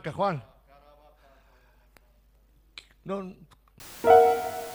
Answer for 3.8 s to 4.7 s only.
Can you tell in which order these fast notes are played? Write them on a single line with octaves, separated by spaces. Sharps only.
A#4 E5 F#5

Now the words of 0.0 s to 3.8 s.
acá, Juan. No,